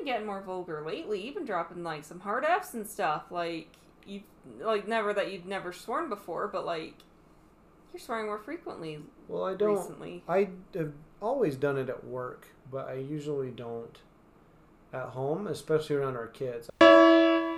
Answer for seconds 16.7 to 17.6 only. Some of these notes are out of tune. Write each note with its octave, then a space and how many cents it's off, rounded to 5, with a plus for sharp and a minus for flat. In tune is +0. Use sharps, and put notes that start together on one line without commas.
E4 +0 C#5 +35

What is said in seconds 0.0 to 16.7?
getting more vulgar lately. You've been dropping like some hard F's and stuff. Like you like never that you've never sworn before, but like you're swearing more frequently Well, I don't. recently. I have always done it at work, but I usually don't at home, especially around our kids.